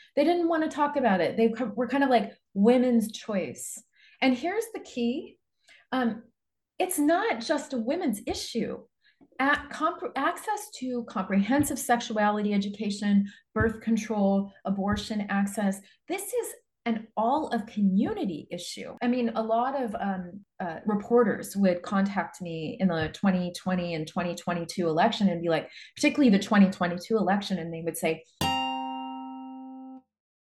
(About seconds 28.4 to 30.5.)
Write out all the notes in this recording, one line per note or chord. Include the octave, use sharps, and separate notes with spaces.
C4 A#5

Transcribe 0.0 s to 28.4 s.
They didn't want to talk about it. They were kind of like women's choice. And here's the key um, it's not just a women's issue. comp- access to comprehensive sexuality education, birth control, abortion access. This is an all of community issue. I mean, a lot of um, uh, reporters would contact me in the 2020 and 2022 election and be like, particularly the 2022 election, and they would say,